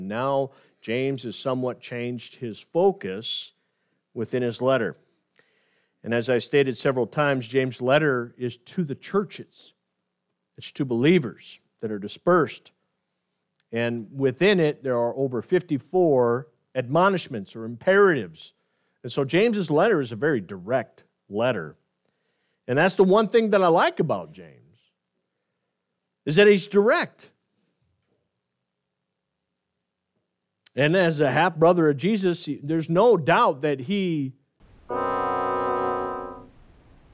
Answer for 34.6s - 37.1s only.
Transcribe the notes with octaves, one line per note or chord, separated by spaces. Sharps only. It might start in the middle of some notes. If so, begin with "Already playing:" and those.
F#2 B2 B3 C4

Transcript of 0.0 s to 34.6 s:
And now James has somewhat changed his focus within his letter. And as I stated several times, James' letter is to the churches, it's to believers that are dispersed. And within it, there are over 54 admonishments or imperatives. And so James's letter is a very direct letter. And that's the one thing that I like about James is that he's direct. And as a half brother of Jesus, there's no doubt that he